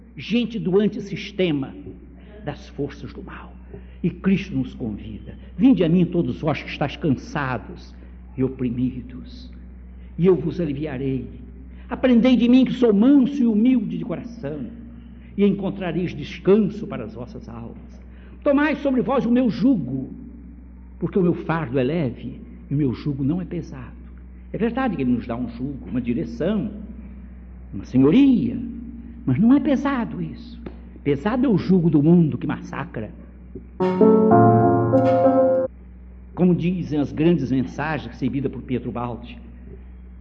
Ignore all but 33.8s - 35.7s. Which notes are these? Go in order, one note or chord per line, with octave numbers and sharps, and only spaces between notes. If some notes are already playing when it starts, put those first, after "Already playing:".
Already playing: F#3
A3
A#2
A#2
C4
C4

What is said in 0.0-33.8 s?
gente do antissistema, das forças do mal. E Cristo nos convida: Vinde a mim todos vós que estáis cansados e oprimidos, e eu vos aliviarei. Aprendei de mim que sou manso e humilde de coração, e encontrareis descanso para as vossas almas. Tomai sobre vós o meu jugo, porque o meu fardo é leve e o meu jugo não é pesado. É verdade que ele nos dá um jugo, uma direção, uma senhoria, mas não é pesado isso. Pesado é o jugo do mundo que massacra.